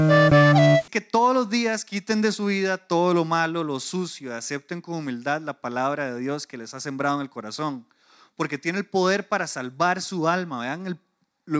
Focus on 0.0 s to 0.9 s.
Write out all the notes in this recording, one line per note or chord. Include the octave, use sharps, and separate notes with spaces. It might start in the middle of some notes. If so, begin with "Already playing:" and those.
Already playing: D#3
D5
D3 D5
G5
E5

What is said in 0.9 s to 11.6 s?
que todos los días quiten de su vida todo lo malo, lo sucio, acepten con humildad la palabra de Dios que les ha sembrado en el corazón, porque tiene el poder para salvar su alma. Vean el lo